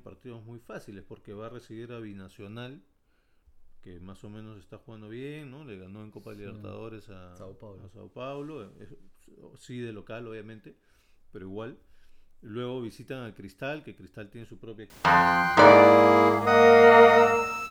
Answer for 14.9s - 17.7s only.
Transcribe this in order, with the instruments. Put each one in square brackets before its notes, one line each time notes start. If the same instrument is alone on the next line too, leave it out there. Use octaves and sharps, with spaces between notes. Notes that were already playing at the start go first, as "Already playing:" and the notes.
[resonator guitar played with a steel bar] F2 [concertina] G5 C6 F#6
[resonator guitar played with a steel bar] G#2 D5 [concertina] A#3 E4 G#4
[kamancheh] A#3 [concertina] D#5 F#5 D#6
[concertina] E6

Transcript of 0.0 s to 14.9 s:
partidos muy fáciles porque va a recibir a Binacional, que más o menos está jugando bien, ¿no? Le ganó en Copa Libertadores a Sao Paulo. A Sao Paulo. sí, de local, obviamente, pero igual. Luego visitan a Cristal, que Cristal tiene su propia